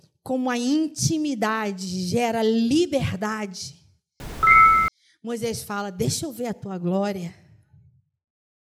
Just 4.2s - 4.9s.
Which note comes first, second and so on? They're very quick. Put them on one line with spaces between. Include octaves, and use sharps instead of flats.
E6 C7 C#7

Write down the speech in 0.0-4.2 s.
como a intimidade gera liberdade,